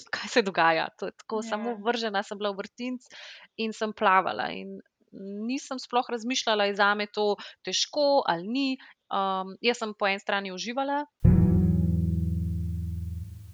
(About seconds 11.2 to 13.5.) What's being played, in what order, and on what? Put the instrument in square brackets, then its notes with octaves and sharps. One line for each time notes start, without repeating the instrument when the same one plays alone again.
[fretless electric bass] E2 G#2 E3 F#3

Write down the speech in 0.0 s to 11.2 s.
kaj se dogaja? Tako, yeah. Samo ja. vržena sem bila v vrtinc in sem plavala. In nisem sploh razmišljala, da je za me to težko ali ni. Um, jaz sem po eni strani uživala